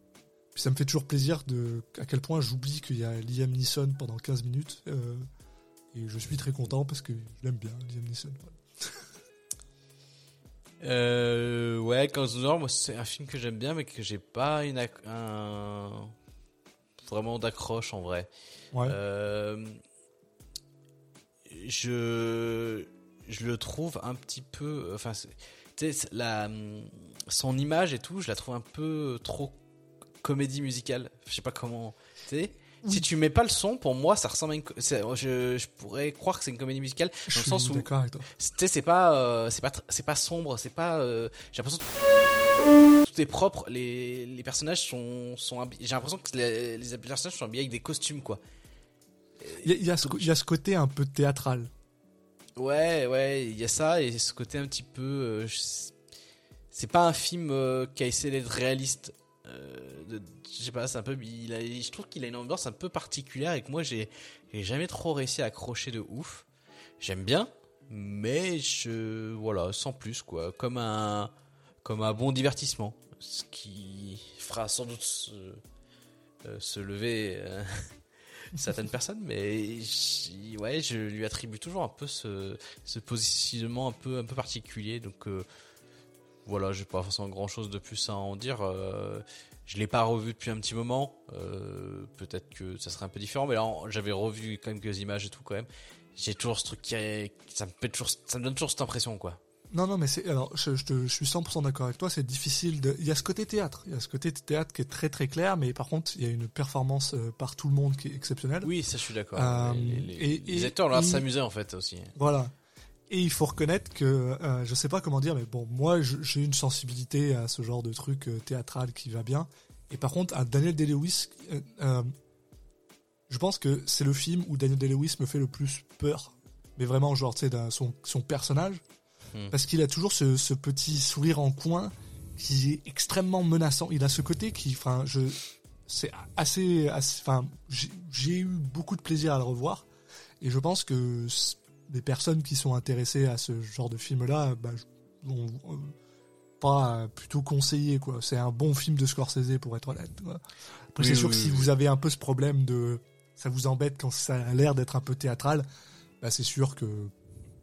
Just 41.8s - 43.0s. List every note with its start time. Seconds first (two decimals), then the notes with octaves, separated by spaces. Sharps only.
41.99 C#5
42.62 D4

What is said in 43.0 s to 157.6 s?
que tout est propre les les personnages sont sont j'ai l'impression que les, les personnages sont habillés avec des costumes quoi Il y a, il y a ce, y a ce côté un peu théâtral. ouais ouais il y a ça et ce côté un petit peu euh, je- c'est pas un film euh, qui a essayé d'être réaliste euh, je sais pas c'est un peu je trouve qu'il a une ambiance un peu particulière et que moi j'ai jamais trop réussi à accrocher de ouf. J'aime bien mais je voilà sans plus quoi. Comme un comme un bon divertissement. Ce qui fera sans doute se, euh, se lever euh, certaines personnes mais ouais je lui attribue toujours un peu ce, ce positionnement un peu un peu particulier. Donc voilà j'ai pas forcément grand chose de plus à en dire euh, je l'ai pas revu depuis un petit moment euh, peut-être que ça serait un peu différent mais là j'avais revu quand même quelques images et tout quand même j'ai toujours ce truc qui est- ça me fait toujours ça me donne toujours cette impression quoi Non, non, mais c'est alors je, je, te- je suis 100% d'accord avec toi. C'est difficile de. Il y a ce côté théâtre. Il y a ce côté théâtre qui est très très clair, mais par contre il y a une performance euh, par tout le monde qui est exceptionnelle. oui ça je suis d'accord Euh, les, les- et- les acteurs et- s'amuser en fait aussi Voilà. Et il faut reconnaître que euh, je sais pas comment dire, mais bon, moi j'ai une sensibilité à ce genre de truc euh, théâtral qui va bien. Et par contre, un Daniel Day-Lewis, euh, euh, je pense que c'est le film où Daniel Day-Lewis me fait le plus peur. Mais vraiment, genre, tu sais, son, son personnage, Hmm. parce qu'il a toujours ce, ce petit sourire en coin qui est extrêmement menaçant. Il a ce côté qui, enfin, je, c'est assez, enfin, j'ai eu beaucoup de plaisir à le revoir. Et je pense que s- les personnes qui sont intéressées à ce genre de film-là, bah, vont euh, pas plutôt conseiller quoi. C'est un bon film de Scorsese pour être honnête. quoi. Après, Oui, c'est sûr oui, que si oui. vous avez un peu ce problème de, ça vous embête quand ça a l'air d'être un peu théâtral, bah c'est sûr que